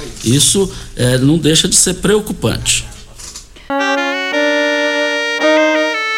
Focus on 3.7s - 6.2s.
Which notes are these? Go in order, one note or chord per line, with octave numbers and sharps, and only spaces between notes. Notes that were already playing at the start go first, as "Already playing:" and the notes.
Already playing: C#4
G4
F4
F#4
D4 A#4
D#4 A#4
C5
A#4
A4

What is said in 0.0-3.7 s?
Isso eh, não deixa de ser preocupante.